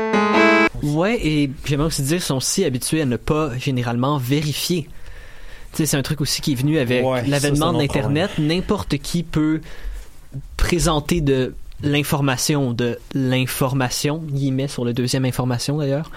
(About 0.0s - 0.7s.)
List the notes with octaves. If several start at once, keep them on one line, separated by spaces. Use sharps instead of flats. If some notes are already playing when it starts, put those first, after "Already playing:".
Already playing: A3
G#3
A3 E4